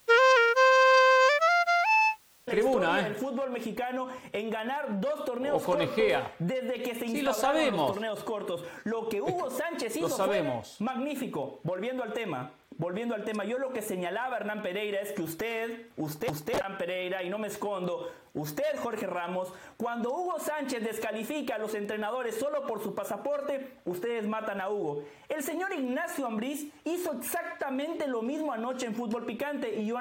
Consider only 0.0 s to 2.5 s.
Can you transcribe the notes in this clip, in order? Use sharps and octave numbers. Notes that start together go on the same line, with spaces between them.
A#4
C5
A#4
C5
D5
E5
F5
F5
A5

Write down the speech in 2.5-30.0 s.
tribuna, ¿eh? del fútbol mexicano en ganar dos torneos O con cortos Egea. desde que se Sí, lo sabemos. los torneos cortos. Lo que Hugo Sánchez Lo hizo sabemos. fue magnífico. Volviendo al tema, volviendo al tema, yo lo que señalaba Hernán Pereira es que usted, usted, usted Hernán Pereira, y no me escondo, usted Jorge Ramos, cuando Hugo Sánchez descalifica a los entrenadores solo por su pasaporte, ustedes matan a Hugo. El señor Ignacio Ambriz hizo exactamente lo mismo anoche en Fútbol Picante y yo a